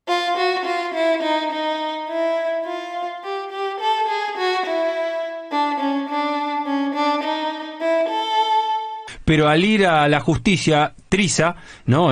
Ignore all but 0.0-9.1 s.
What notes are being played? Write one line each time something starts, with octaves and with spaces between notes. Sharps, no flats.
F4
F#4
F4
E4
D#4
D#4
E4
F4
G4
G4
A4
G#4
F#4
E4
D4
C#4
D4
C#4
D4
D#4
E4
A4